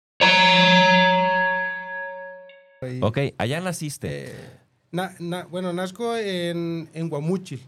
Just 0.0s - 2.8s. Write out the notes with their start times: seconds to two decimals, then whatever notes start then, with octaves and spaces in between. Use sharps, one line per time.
0.21 C#5 A#5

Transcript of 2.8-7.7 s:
ahí. Ok, allá naciste. Eh, na- na- bueno, nazco en, en Guamúchil.